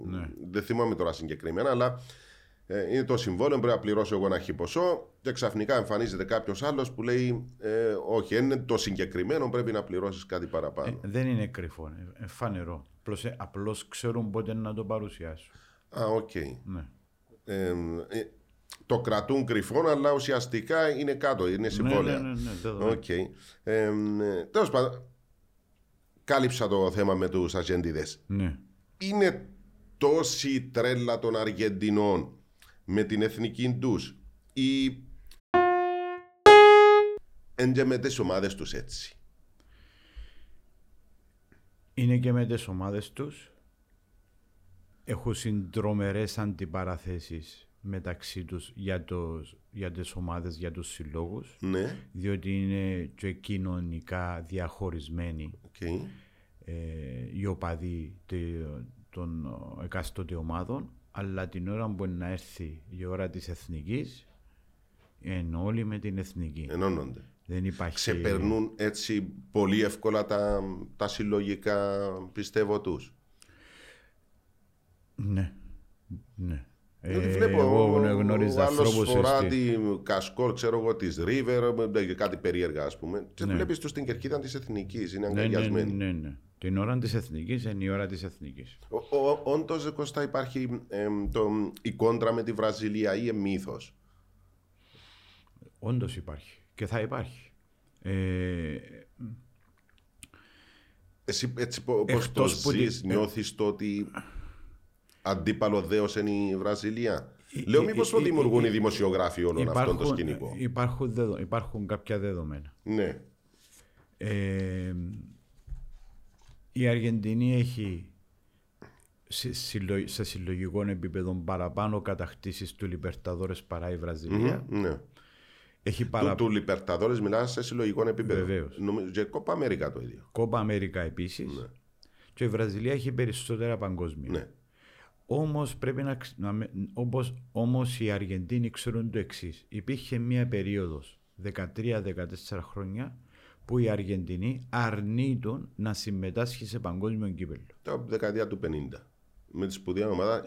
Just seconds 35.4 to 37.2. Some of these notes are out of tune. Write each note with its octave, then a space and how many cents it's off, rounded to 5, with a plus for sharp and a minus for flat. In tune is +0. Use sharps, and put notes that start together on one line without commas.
F4 +35
G#4 +5